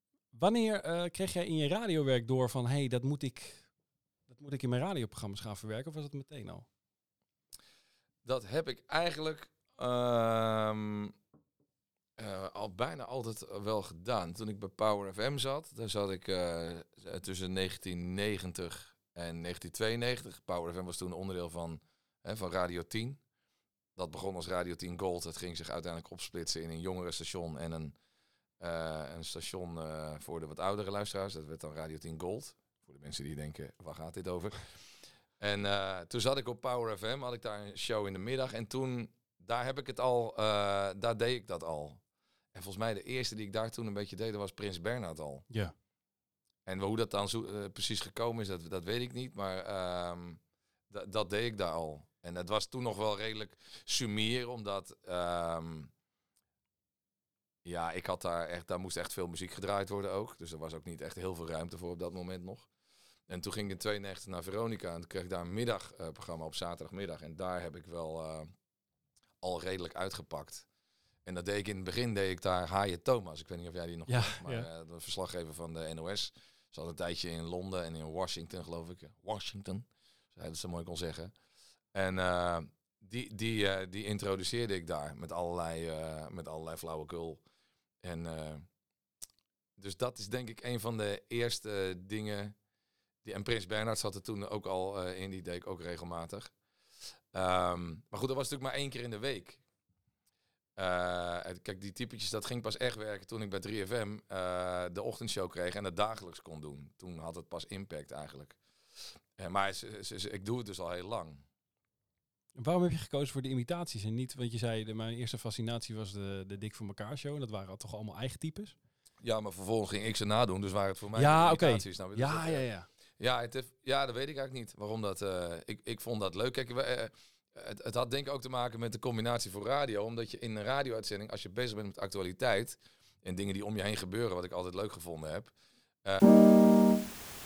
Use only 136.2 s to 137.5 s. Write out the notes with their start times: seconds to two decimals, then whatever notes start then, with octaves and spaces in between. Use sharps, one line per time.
136.22 G3 A#3 D#4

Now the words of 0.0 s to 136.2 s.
Wanneer eh, kreeg jij in je radiowerk door van, hé, hey, dat moet ik, dat moet ik in mijn radioprogramma's gaan verwerken, of was het meteen al? Dat heb ik eigenlijk. ehm, Eh, al bijna altijd wel gedaan. Toen ik bij Power FM zat, daar zat ik eh, tussen 1990 en 1992. Power FM was toen onderdeel van, hè, van Radio 10. Dat begon als Radio 10 Gold. Het ging zich uiteindelijk opsplitsen in een jongerenstation en een, eh, een station eh, voor de wat oudere luisteraars. Dat werd dan Radio 10 Gold. Voor de mensen die denken, waar gaat dit over? En eh, toen zat ik op Power FM, had ik daar een show in de middag. En toen, daar heb ik het al, daar deed ik dat al. En volgens mij de eerste die ik daar toen een beetje deed, was Prins Bernhard al. Ja. En hoe dat dan zo, precies gekomen is, dat, dat weet ik niet. Maar ehm, dat- dat deed ik daar al. En het was toen nog wel redelijk sumier, omdat... ehm, ja, ik had daar echt... Daar moest echt veel muziek gedraaid worden ook. Dus er was ook niet echt heel veel ruimte voor op dat moment nog. En toen ging ik in 92 naar Veronica. En toen kreeg ik daar een middagprogramma op zaterdagmiddag. En daar heb ik wel eh, al redelijk uitgepakt. En dat deed ik in het begin, deed ik daar Haaien Thomas. Ik weet niet of jij die nog Ja, maar ja. eh, de verslaggever van de NOS. Zat een tijdje in Londen en in Washington, geloof ik. Washington, hij dat zo mooi kon zeggen. En eh, die, die, eh, die introduceerde ik daar met allerlei, eh, met allerlei flauwekul. En dus dat is denk ik een van de eerste dingen. Die, en Prins Bernhard zat er toen ook al in, die deed ik ook regelmatig. Ehm, maar goed, dat was natuurlijk maar één keer in de week. Kijk, die typetjes, dat ging pas echt werken toen ik bij 3FM eh, de ochtendshow kreeg en het dagelijks kon doen. Toen had het pas impact eigenlijk. Maar ik doe het dus al heel lang. Waarom heb je gekozen voor de imitaties en niet, want je zei, de, mijn eerste fascinatie was de, de Dik voor elkaar show. En dat waren toch allemaal eigen types? Ja, maar vervolgens ging ik ze nadoen, dus waren het voor mij Ja, oké. Dus Ja, dat, ja, eh, ja. Ja, het heeft, ja, dat weet ik eigenlijk niet. Waarom dat. eh, ik, ik vond dat leuk. Kijk, we, eh, het, het had denk ik ook te maken met de combinatie voor radio. Omdat je in een radio-uitzending, als je bezig bent met actualiteit en dingen die om je heen gebeuren, wat ik altijd leuk gevonden heb,